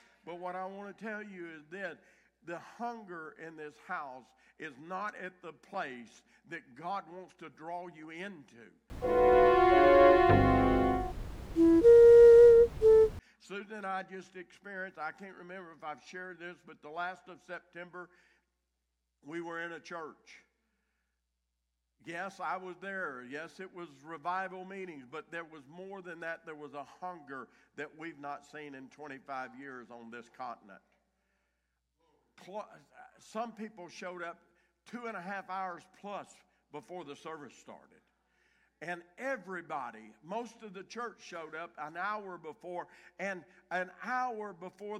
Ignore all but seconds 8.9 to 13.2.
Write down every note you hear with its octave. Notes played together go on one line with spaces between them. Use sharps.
A2 D#4 F4 F#4 B4
D4 G#4 C#5
G1 E3 G#3 C4
E4
A#4
A4